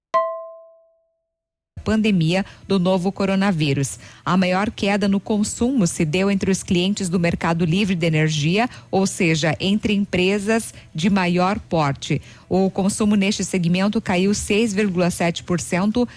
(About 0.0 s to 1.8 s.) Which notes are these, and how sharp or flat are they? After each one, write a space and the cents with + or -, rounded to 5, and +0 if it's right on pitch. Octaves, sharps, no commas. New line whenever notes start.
E5 +0 C6 +0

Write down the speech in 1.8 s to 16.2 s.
pandemia do novo coronavírus. A maior queda no consumo se deu entre os clientes do mercado livre de energia, ou seja, entre empresas de maior porte. O consumo neste segmento caiu 6,7%